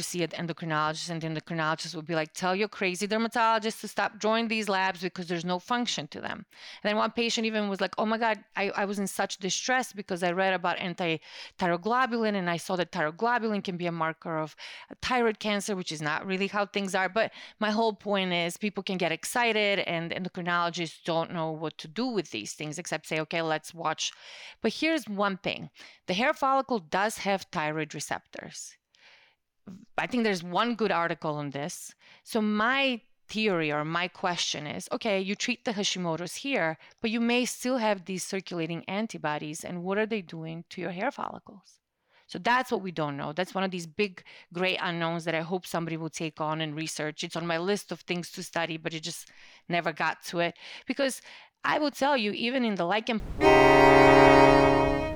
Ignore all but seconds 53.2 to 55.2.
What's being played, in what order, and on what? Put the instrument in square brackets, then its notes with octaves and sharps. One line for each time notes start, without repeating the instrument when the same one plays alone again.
[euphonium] C#3 [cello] D#4 [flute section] F4 F#5 A#5 [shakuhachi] G4